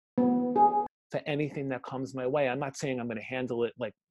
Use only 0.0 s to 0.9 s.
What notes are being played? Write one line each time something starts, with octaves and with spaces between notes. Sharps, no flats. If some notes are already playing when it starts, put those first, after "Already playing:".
B3
G#4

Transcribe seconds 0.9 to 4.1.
for anything that comes my way. I'm not saying i'm going to handle it like